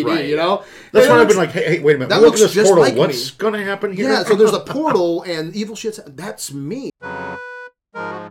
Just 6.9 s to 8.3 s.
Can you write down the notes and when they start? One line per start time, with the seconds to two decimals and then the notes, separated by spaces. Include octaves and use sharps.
7.02 F2 C#3 F#3 B4
7.95 G#2 F3 G#3 A#4
8.11 F#4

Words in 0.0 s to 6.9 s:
Right. You know. That's And why I've been like, hey, hey wait a minute. that Look looks at this portal. like What's me. going to happen here? Yeah, so there's a portal and evil shit's that's me.